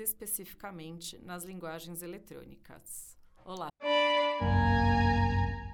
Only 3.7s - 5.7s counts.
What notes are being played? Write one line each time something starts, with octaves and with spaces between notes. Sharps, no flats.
D4 D5 B5
G1 C2 F#2 A#3 G#5 A#5